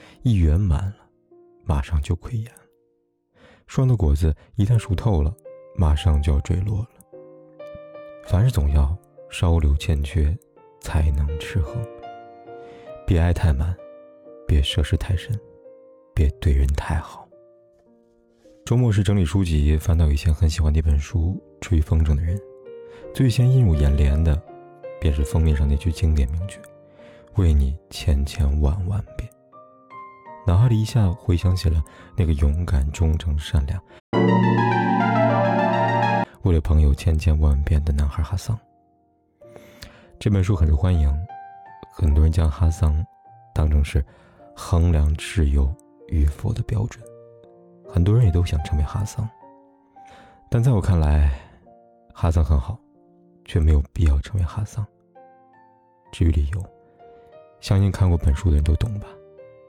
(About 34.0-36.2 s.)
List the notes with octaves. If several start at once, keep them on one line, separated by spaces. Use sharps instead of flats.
A#2 F#3 A3 C#4 B5
A#5
A5
G#5
G5
F5
E5
D5
G#5
A5
A#5
A#5
G#5